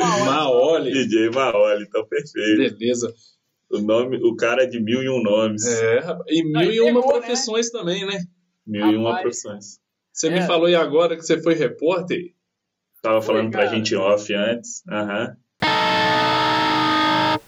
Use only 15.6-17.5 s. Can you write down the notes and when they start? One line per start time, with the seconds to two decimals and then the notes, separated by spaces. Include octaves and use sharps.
15.64 D#4 A4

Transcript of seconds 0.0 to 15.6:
Maoli. DJ Maoli, então perfeito. Beleza. O, nome, o cara é de mil e um nomes. É, e mil e uma pegou, né? profissões né? também, né? Mil rapaz, e uma profissões. Você é. me falou e agora que você foi repórter? Tava foi, falando cara. pra gente off antes. Uhum.